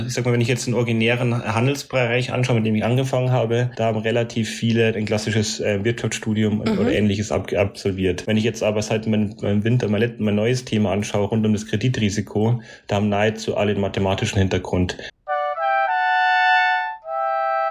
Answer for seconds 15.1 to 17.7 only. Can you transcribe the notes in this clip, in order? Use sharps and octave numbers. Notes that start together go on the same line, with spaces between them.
D5 F#5
E5 G5
F#5 A5
E5 G5